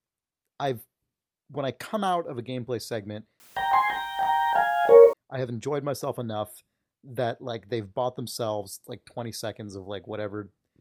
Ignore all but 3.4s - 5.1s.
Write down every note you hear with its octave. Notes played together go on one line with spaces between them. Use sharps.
G5 A#5
G#5 C6
G5 A#5
G5 A#5
F5 G#5
A#4 C#5